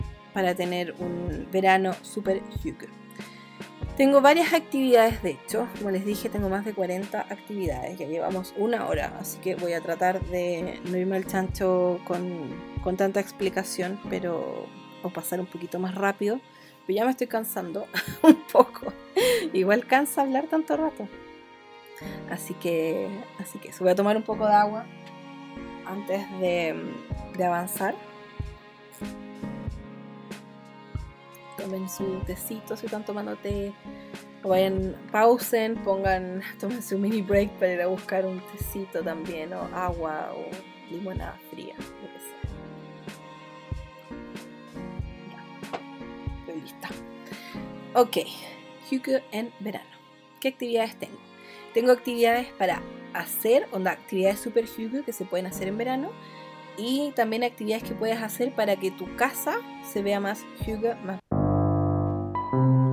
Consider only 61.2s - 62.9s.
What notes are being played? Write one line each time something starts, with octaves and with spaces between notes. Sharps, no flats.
G1
B5
C3